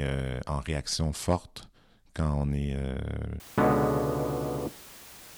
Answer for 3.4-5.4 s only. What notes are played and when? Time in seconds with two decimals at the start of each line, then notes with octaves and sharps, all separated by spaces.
3.58 C#2 B2 D3 G#3 B3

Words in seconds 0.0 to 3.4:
euh, en réaction forte, quand on est euh,